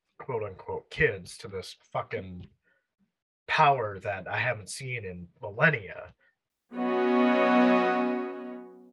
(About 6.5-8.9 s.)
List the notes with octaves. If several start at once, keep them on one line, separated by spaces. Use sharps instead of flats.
F#3 B3 C#4 F#4 C#5 D#5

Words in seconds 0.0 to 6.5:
quote unquote kids to this fucking power that i haven't seen in millennia